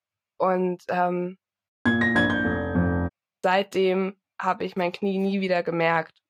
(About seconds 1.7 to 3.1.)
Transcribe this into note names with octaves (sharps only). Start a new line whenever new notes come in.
A#2 G#6
A#6
A#1 G#6
G6
F1
F2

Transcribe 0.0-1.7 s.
Und ähm,